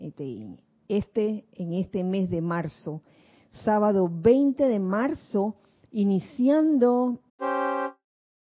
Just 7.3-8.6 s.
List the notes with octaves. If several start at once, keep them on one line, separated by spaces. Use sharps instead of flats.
C#4 G4 C5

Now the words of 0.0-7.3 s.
este en este mes de marzo, sábado 20 de marzo, iniciando